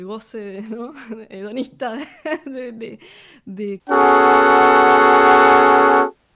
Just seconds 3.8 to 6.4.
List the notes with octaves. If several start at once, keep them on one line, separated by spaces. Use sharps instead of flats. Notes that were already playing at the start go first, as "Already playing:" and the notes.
B3 C#4 F#4 G#4 A4 F#5